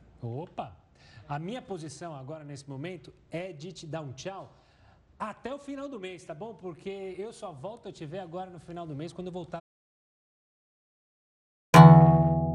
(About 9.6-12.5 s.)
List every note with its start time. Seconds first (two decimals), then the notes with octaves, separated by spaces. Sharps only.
11.74 E2 D3 F#4